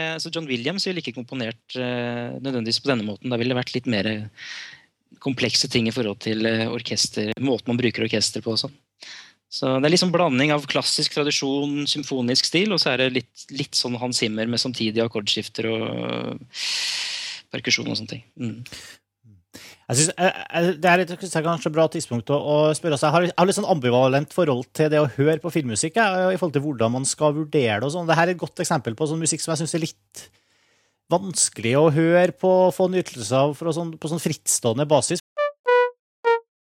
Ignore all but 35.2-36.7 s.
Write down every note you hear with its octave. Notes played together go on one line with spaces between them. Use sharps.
D5
B4
A#4